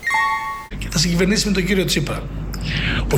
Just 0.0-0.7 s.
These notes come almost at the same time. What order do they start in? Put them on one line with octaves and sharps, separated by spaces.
C7 A#6 C#6 A5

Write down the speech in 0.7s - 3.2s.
και θα συγκυβερνήσει με τον κύριο Τσίπρα. Ο